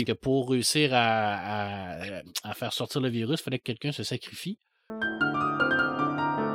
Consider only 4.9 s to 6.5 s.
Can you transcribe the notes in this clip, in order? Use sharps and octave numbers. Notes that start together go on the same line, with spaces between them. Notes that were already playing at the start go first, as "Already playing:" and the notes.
Already playing: A3
G6
D3 F6
D6
D#6
C4 F6
G6
F6
D3 D6
A#5
A3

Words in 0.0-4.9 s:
que pour réussir à, à- à faire sortir le virus, il fallait que quelqu'un se sacrifie.